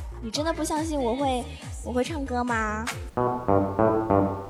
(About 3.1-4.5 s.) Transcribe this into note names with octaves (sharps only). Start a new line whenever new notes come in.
B2
G2
A2
G2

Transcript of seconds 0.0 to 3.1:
你真的不相信我会？我会唱歌吗？